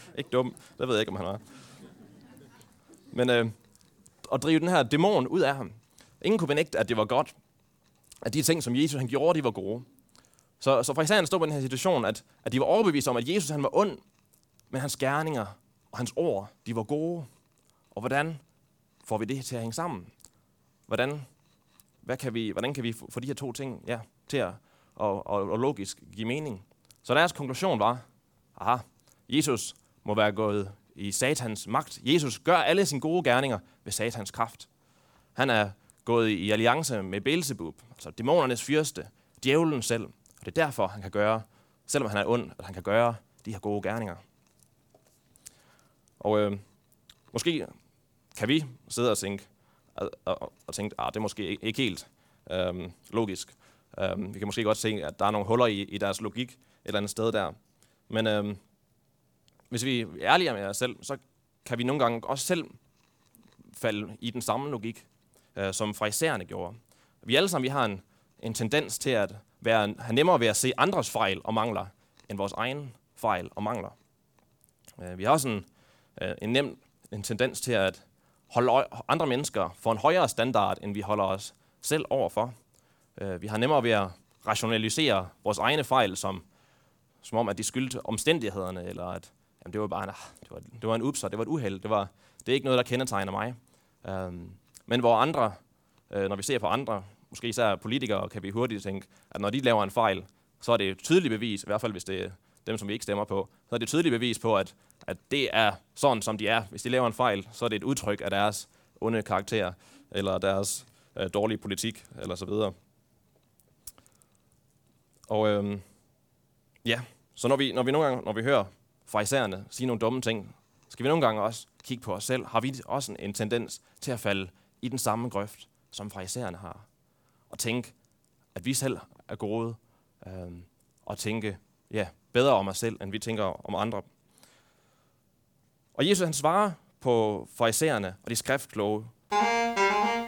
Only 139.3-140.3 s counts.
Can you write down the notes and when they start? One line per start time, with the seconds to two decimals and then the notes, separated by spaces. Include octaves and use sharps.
139.32 G#3
139.40 A#3
139.76 G3
139.90 G#3
140.02 A#3